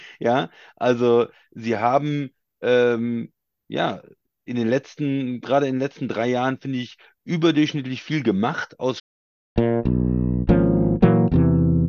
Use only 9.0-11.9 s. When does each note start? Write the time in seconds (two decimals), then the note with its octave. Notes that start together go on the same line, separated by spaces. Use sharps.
9.58 A#2
9.85 B1
10.49 G#1 F3 A#3 C#4
11.02 A#2 E3 F#3 A#3
11.31 E2 C3 E3